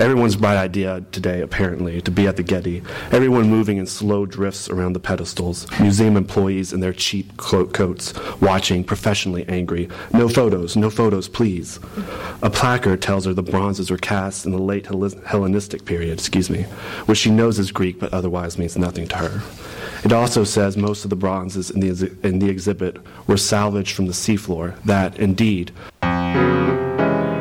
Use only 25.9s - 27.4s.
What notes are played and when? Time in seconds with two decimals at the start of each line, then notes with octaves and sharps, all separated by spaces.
26.03 F2
26.34 C#3 F#3 B3
26.66 C3
26.98 E3 G#3 C#4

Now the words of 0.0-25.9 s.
Everyone's bright idea today, apparently, to be at the Getty. Everyone moving in slow drifts around the pedestals. Museum employees in their cheap coats, watching, professionally angry. No photos, no photos, please. A placard tells her the bronzes were cast in the late Hellenistic period, excuse me, which she knows is Greek but otherwise means nothing to her. It also says most of the bronzes in the, in the exhibit were salvaged from the seafloor, that, indeed,